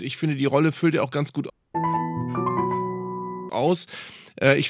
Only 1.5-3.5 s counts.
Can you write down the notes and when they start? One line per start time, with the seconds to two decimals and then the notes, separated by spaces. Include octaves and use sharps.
1.74 E3 A5
1.84 B5
1.94 B3 A5
2.16 B2
2.35 F#3 D6
2.46 C6
2.57 F#3 B5
2.71 B5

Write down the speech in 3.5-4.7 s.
aus. Äh, ich